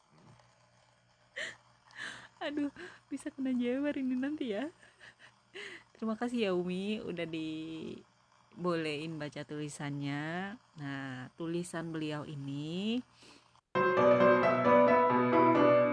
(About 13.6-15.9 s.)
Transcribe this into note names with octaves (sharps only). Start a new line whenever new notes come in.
F#3 C5
B2 D5
D5
F#3 C5
B2 E5
B3 D5
B3 E5
B2
B2 E4
B2 D4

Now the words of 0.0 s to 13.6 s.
Aduh bisa kena jewer ini nanti ya. Terima kasih ya Umi udah dibolehin baca tulisannya. Nah tulisan beliau ini